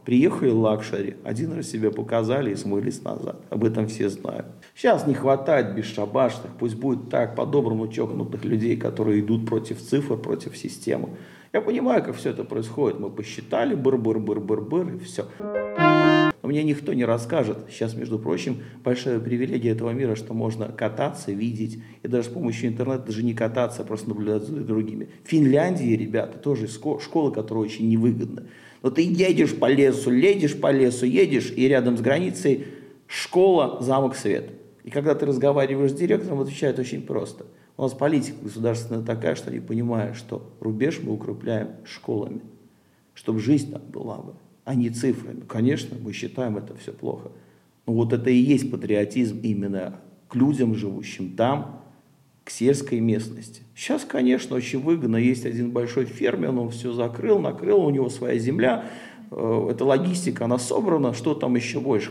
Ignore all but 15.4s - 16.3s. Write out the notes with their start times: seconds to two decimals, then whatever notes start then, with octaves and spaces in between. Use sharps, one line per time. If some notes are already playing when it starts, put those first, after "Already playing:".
Already playing: G#3
15.54 C5
15.78 D#3 F4
16.01 D#4